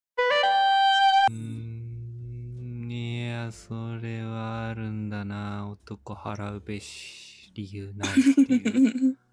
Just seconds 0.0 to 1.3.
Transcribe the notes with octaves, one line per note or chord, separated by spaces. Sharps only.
B4
D5
G5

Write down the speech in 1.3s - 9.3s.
いや、それはあるんだな。男払うべし、理由ないっていう。